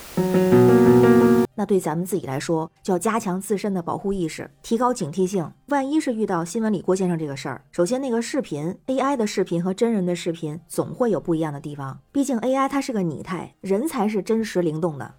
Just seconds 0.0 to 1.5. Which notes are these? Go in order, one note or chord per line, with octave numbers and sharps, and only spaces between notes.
F#3
F#3
B2
A#3
B2
A#3
A#3